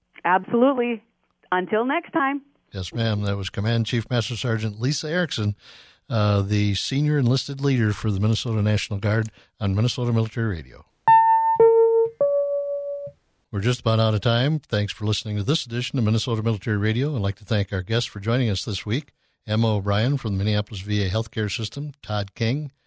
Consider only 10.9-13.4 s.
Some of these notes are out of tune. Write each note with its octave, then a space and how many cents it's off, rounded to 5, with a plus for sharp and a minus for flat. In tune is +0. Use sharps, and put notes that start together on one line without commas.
A5 +35
A#4 -45
C#5 +45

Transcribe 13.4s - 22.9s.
We're just about out of time. Thanks for listening to this edition of Minnesota Military Radio. I'd like to thank our guests for joining us this week Emma O'Brien from the Minneapolis VA Healthcare System, Todd King,